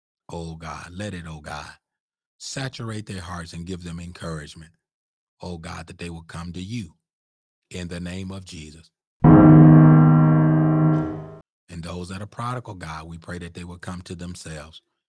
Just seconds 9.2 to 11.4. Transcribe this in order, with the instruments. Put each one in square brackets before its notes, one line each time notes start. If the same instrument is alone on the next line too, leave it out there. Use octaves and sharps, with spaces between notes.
[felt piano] A#1 D#2 G#2 [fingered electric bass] D#3 B3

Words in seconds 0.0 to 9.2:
Oh God, let it, oh God, saturate their hearts and give them encouragement. Oh God, that they will come to you in the name of Jesus.